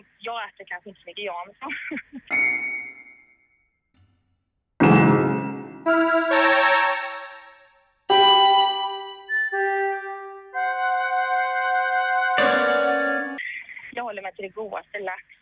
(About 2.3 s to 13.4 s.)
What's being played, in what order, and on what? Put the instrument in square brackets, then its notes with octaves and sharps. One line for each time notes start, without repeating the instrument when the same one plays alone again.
[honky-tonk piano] C7 C#7
[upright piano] B1 G#2 E7 [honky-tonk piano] C#3 E3
[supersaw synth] E4 F6
C#5 G5 A5 A#5 E6
[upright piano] G4 [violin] B5
[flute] A6
G4
[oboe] C5 [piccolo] F#5
[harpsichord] A#3 B3 C#5 [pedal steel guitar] C#4 D5